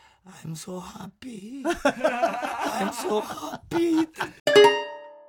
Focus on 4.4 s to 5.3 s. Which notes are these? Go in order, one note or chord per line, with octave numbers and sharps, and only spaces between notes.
D5
G#4
A#5